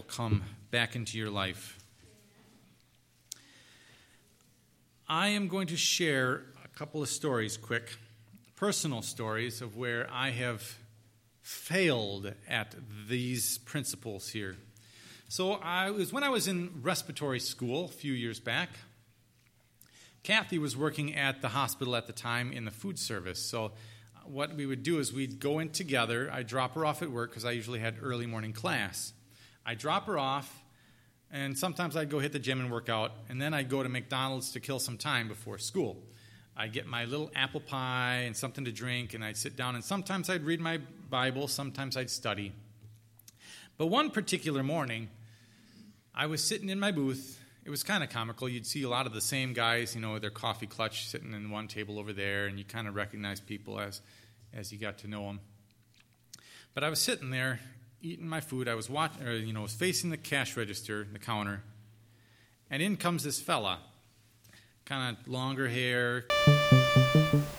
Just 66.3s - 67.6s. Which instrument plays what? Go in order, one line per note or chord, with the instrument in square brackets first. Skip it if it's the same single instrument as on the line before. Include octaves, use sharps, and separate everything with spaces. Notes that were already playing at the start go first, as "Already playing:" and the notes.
Already playing: [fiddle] D5
[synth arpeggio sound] D3
C3
C3
D#3
D3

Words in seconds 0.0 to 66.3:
come back into your life. I am going to share a couple of stories, quick, personal stories of where I have failed at these principles here. So I was when I was in respiratory school a few years back. Kathy was working at the hospital at the time in the food service. So what we would do is we'd go in together. I'd drop her off at work because I usually had early morning class. I'd drop her off, and sometimes I'd go hit the gym and work out, and then I'd go to McDonald's to kill some time before school. I'd get my little apple pie and something to drink, and I'd sit down, and sometimes I'd read my Bible, sometimes I'd study. But one particular morning, I was sitting in my booth. It was kind of comical. You'd see a lot of the same guys, you know, with their coffee clutch sitting in one table over there, and you kind of recognize people as, as you got to know them. But I was sitting there eating my food. I was watching, or, uh, you know, was facing the cash register, the counter, and in comes this fella kind of longer hair,